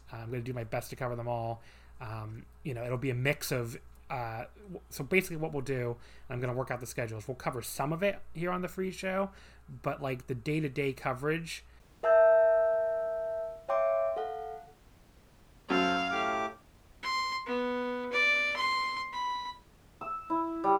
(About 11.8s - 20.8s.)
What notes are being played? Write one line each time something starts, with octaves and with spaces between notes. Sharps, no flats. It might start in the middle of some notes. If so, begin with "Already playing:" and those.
A#4 E5 A5 E6 G6
C#5 E5 F5 G5 C6 D6
A4 F5 F#5
F#2 A4 C5 F5
A2 G4 D6
C6
B3
D5
C6
B5
E6
E4
G3